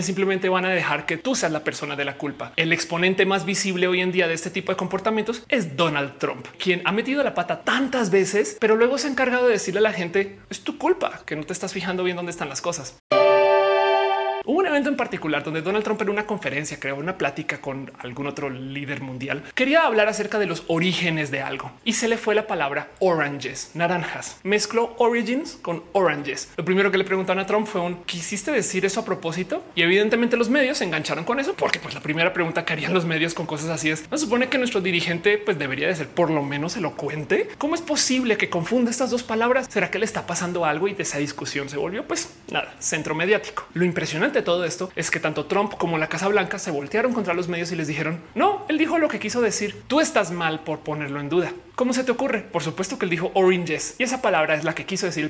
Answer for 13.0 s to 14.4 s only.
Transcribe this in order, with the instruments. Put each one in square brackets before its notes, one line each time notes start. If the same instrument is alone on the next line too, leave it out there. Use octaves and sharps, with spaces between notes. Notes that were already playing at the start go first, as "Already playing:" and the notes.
[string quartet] G4 A5 [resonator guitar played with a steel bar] D5 [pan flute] E5